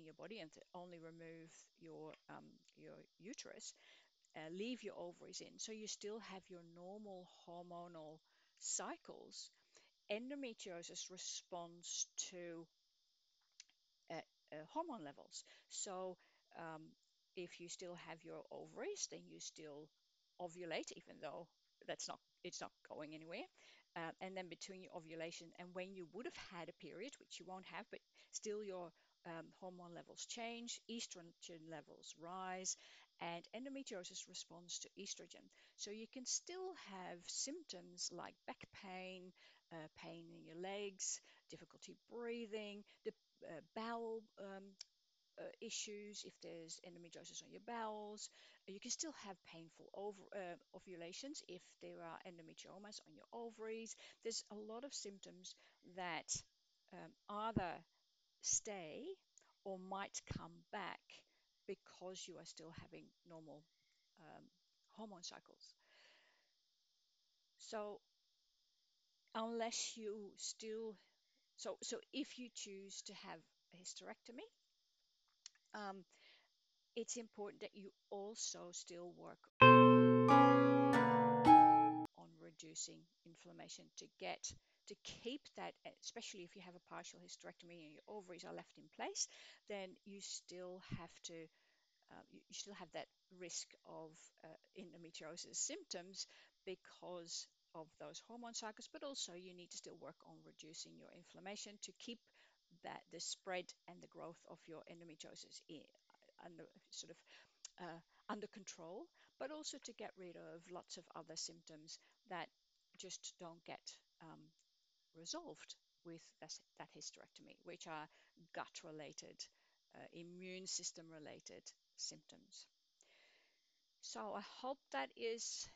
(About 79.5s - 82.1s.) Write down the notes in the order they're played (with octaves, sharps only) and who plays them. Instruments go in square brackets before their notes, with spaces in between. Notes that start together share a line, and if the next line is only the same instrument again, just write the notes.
[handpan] B2 [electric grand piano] A4 [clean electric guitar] C5
[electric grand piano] C#4 D6 [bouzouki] G#4 B4
[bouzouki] D3 A#3 B4 [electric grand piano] A6
[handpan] D#4 [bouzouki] A4 G5 G#5